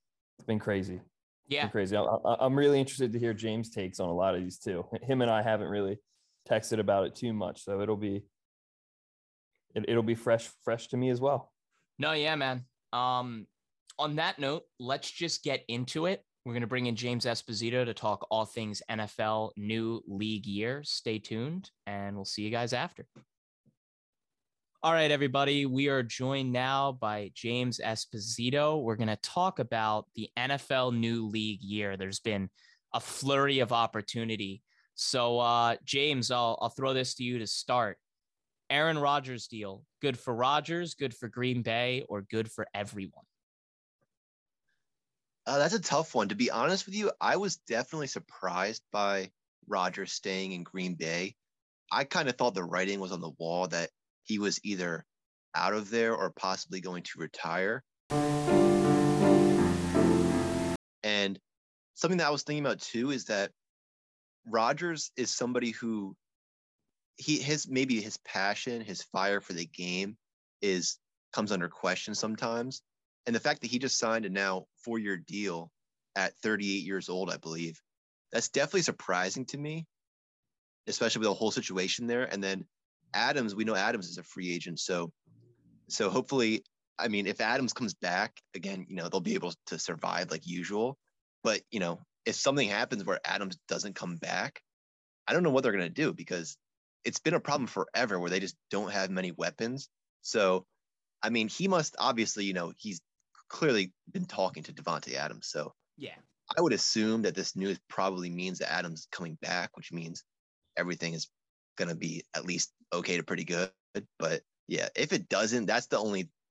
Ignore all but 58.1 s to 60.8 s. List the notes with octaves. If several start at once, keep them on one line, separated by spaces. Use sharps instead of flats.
D3
G3 D4 F4
D3
G3 D4 F4
F2
C3 F3 A3 E4
F2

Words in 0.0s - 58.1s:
It's been crazy. Yeah, crazy. I, I'm really interested to hear James' takes on a lot of these too. Him and I haven't really texted about it too much, so it'll be it, it'll be fresh fresh to me as well. No, yeah, man. Um, on that note, let's just get into it. We're going to bring in James Esposito to talk all things NFL new league year. Stay tuned, and we'll see you guys after. All right, everybody. We are joined now by James Esposito. We're going to talk about the NFL new league year. There's been a flurry of opportunity. So, uh, James, I'll, I'll throw this to you to start. Aaron Rodgers deal, good for Rodgers, good for Green Bay, or good for everyone? Uh, that's a tough one. To be honest with you, I was definitely surprised by Rodgers staying in Green Bay. I kind of thought the writing was on the wall that he was either out of there or possibly going to retire.